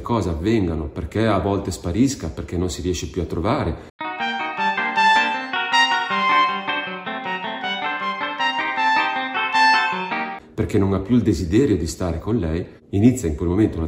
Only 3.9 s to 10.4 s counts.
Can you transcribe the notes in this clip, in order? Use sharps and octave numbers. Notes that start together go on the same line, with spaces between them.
D#4 F#4
A#3 G5
D#4 F#4
G3 A5
A#3 D4 G4 C5
G3 A5
A#3 D4 G4 C5
C4
F#4 A#4
C4 A#5
F#4 A#4
G3 C6
D4 F#4 C5
G3
D4 F#4 C5
F#3
A3 C4
F#3 A#5
A3 C4
G3 F#5
D4 A4 C5
G3 C6
D4 A4 C5
C4 A#5
D#4 G4 C5
C4 A5
D#4 G4 C5
C4
F#4 A4 C5
C4 A5
F#4 A4 C5
F#3
A#3 D#4 G4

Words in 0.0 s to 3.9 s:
cose avvengano, perché a volte sparisca, perché non si riesce più a trovare,